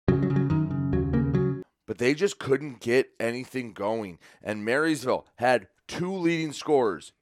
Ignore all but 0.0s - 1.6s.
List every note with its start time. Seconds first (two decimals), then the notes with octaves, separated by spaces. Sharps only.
0.08 C#3 F#3
0.23 F#3
0.30 C#3
0.36 F#3
0.50 F#2 D#3
0.71 C#3
0.93 D#2 F#3
1.13 C#3 A#3
1.34 C#3 F#3